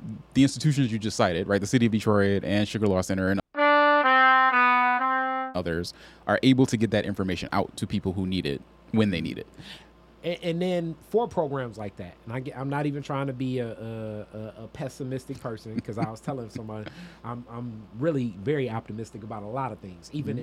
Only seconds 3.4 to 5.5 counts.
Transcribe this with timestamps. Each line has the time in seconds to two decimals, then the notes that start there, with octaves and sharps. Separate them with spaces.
3.56 D4
4.03 C4
4.51 B3
4.98 C4